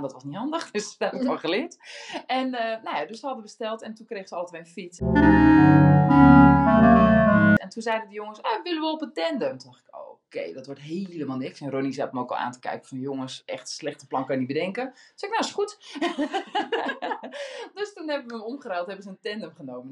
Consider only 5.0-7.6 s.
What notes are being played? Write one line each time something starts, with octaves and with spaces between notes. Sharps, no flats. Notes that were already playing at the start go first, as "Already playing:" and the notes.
Already playing: D2 C3 F3
D4
C#4 D#4
G2 D3 F#3
D#2 D3 F#3 B3 C#4
D2 C3 D#3 F#3 A3
G#3 A#3
A3
G#2 F3 G#3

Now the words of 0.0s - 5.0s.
dat was niet handig. Dus daar heb ik van geleerd. En eh, nou ja, dus we hadden besteld en toen kregen ze twee een fiets.